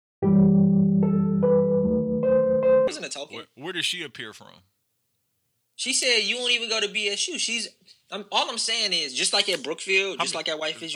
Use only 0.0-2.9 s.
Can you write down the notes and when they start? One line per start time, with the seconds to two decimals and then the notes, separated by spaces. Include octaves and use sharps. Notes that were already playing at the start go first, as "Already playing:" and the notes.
0.22 F#2 E3 G3 G4
1.03 A4
1.43 B4
1.82 D#2 D#3 F#3 A3
2.23 C5
2.63 C5